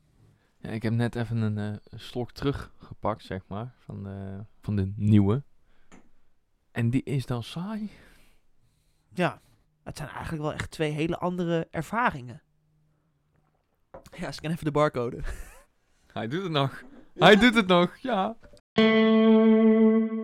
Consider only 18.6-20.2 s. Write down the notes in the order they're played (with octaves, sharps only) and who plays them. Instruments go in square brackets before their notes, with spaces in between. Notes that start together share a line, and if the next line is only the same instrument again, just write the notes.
[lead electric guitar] A3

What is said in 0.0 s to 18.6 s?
Ja, ik heb net even een uh, slok teruggepakt, zeg maar, van de, van de nieuwe. En die is dan saai. Ja, het zijn eigenlijk wel echt twee hele andere ervaringen. Ja, scan even de barcode. Hij doet het nog. Hij doet het nog, ja.